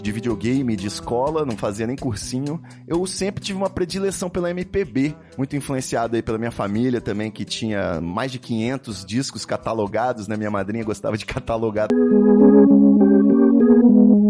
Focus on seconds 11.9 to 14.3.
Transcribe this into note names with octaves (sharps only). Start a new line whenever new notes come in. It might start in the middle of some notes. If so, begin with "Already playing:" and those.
Already playing: B3 G#4
G#3
C#4
G#3
C#4 G4
A#3 G4
B3 G#4
G#3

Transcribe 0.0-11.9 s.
de videogame, de escola, não fazia nem cursinho, eu sempre tive uma predileção pela MPB, muito influenciado aí pela minha família também, que tinha mais de 500 discos catalogados, né, minha madrinha gostava de catalogar